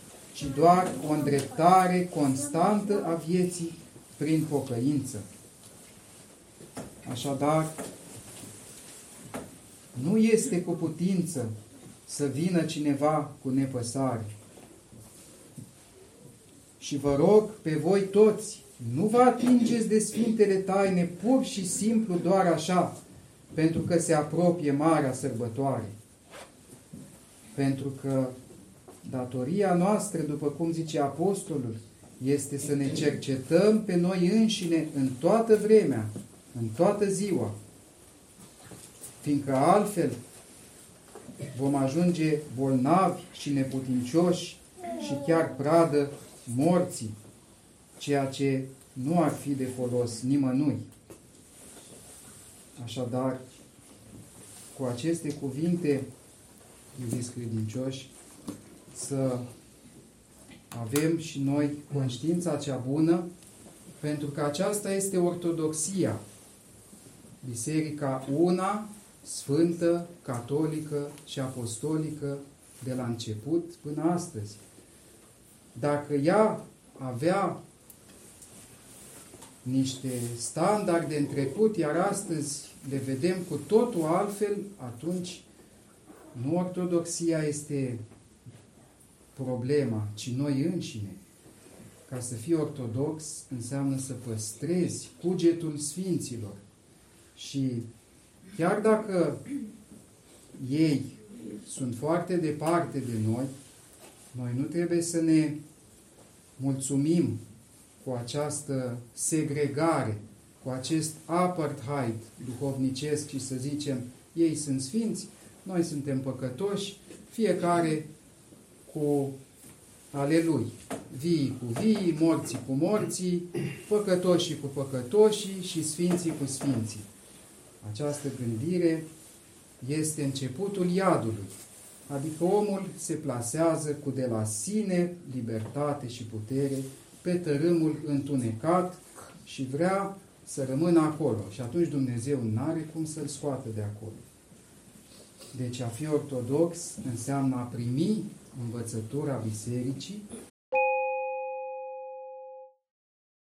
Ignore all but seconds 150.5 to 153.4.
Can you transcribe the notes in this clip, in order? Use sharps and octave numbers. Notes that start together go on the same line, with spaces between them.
C5 G#5 D#7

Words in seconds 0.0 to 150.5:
ci doar o îndreptare constantă a vieții prin pocăință. Așadar, nu este cu putință să vină cineva cu nepăsare. Și vă rog pe voi toți, nu vă atingeți de Sfintele Taine pur și simplu doar așa, pentru că se apropie Marea Sărbătoare. Pentru că datoria noastră, după cum zice Apostolul, este să ne cercetăm pe noi înșine în toată vremea, în toată ziua, fiindcă altfel vom ajunge bolnavi și neputincioși și chiar pradă morții, ceea ce nu ar fi de folos nimănui. Așadar, cu aceste cuvinte, iubiți credincioși, să avem și noi conștiința cea bună, pentru că aceasta este ortodoxia. Biserica una, sfântă, catolică și apostolică de la început până astăzi. Dacă ea avea niște standarde în trecut, iar astăzi le vedem cu totul altfel, atunci nu ortodoxia este problema, ci noi înșine. Ca să fii ortodox înseamnă să păstrezi cugetul Sfinților. Și chiar dacă ei sunt foarte departe de noi, noi nu trebuie să ne mulțumim cu această segregare, cu acest apartheid duhovnicesc și să zicem, ei sunt sfinți, noi suntem păcătoși, fiecare cu ale lui. Vii cu vii, morții cu morții, păcătoșii cu păcătoșii și sfinții cu sfinții. Această gândire este începutul iadului, adică omul se plasează cu de la sine libertate și putere pe tărâmul întunecat și vrea să rămână acolo. Și atunci Dumnezeu nu are cum să-l scoată de acolo. Deci a fi ortodox înseamnă a primi învățătura bisericii